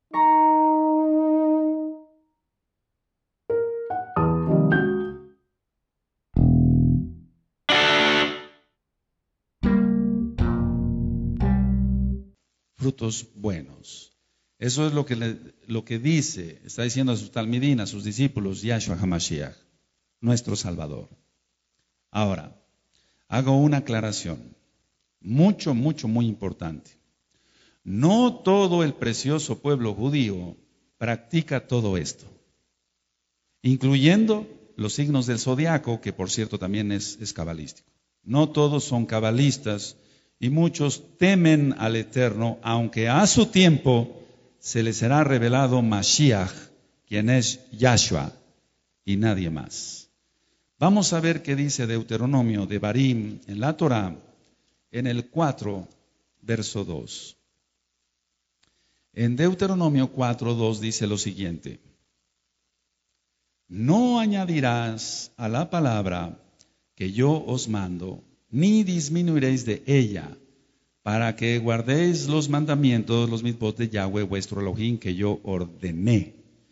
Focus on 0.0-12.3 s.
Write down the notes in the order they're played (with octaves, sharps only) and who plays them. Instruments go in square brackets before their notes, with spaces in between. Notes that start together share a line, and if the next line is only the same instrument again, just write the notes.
[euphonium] D#4 [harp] A#5 C#6
[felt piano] A#4
F#5
E2 A5 D#6
C3 D#3 F3 G3
C#2 F#4 G6
[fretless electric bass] E1
[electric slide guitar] D4 F#4 A4
[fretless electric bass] C#2 G3 A#3
E1 F2 A#2
B1 G3